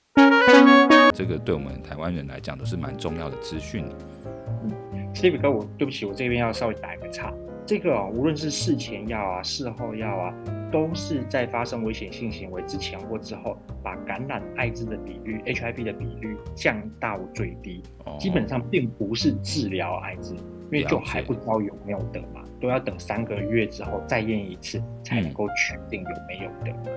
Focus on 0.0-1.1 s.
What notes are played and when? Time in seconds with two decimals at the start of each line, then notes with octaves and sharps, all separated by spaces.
0.17 C#4 A#4
0.30 A#4
0.41 B4
0.47 B3
0.53 C#4
0.66 C#5
0.90 D#4 C#5